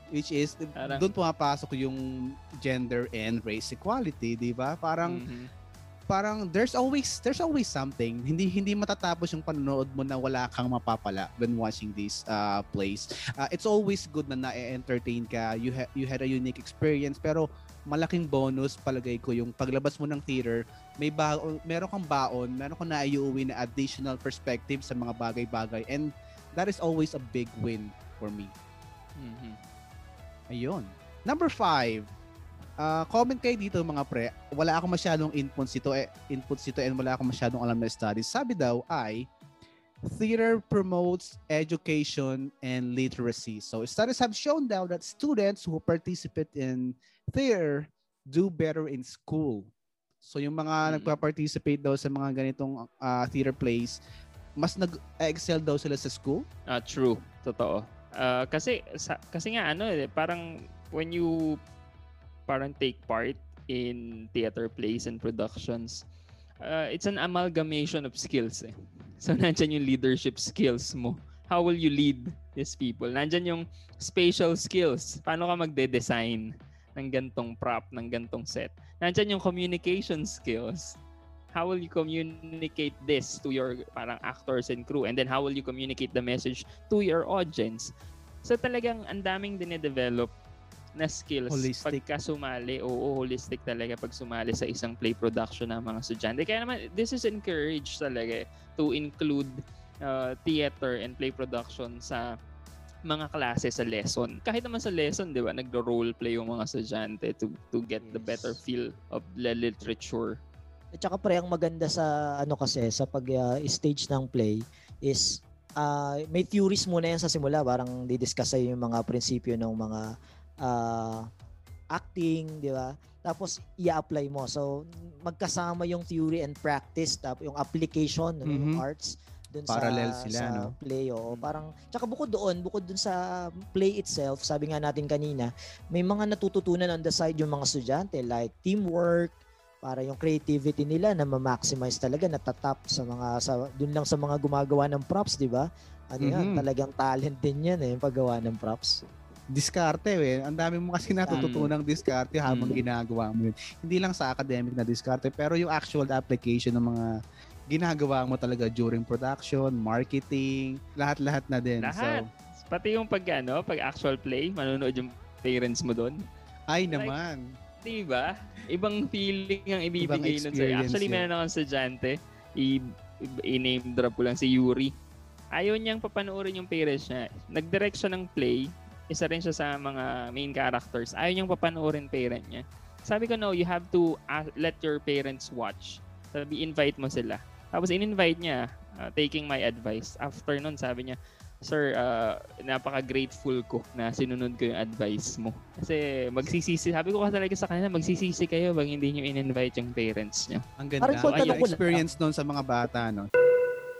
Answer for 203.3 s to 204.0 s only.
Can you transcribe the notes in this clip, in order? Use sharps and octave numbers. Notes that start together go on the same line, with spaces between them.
B4